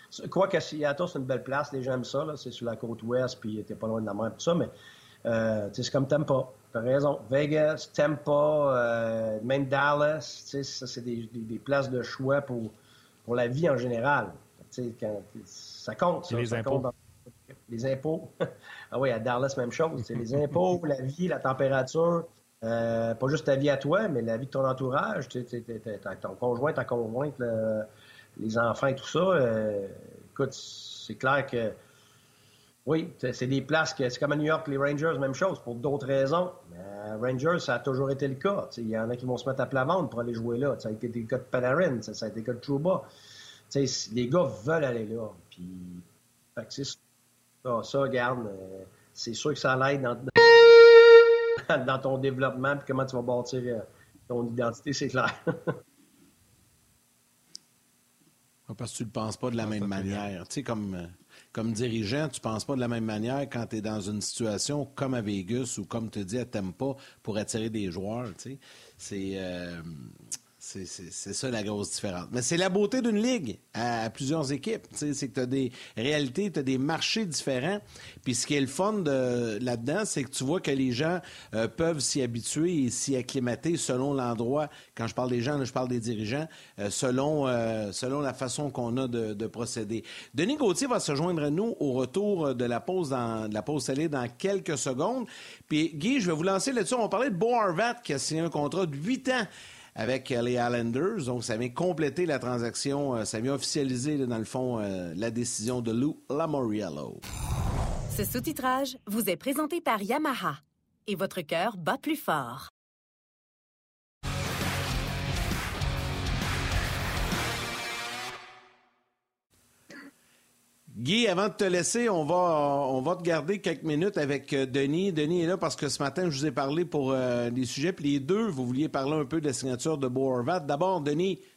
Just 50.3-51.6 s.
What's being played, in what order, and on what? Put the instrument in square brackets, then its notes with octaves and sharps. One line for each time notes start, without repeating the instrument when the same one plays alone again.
[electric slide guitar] A#4